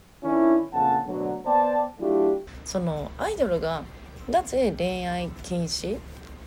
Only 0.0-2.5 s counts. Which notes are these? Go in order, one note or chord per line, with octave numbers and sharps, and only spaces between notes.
D#3 C#4 D4 E4
A#1 F2 C#3 F#5 A5
D2 B2 D3 F#3
B3 C5 D5 G5 A5
F#3 A3 D4 E4 F4 G4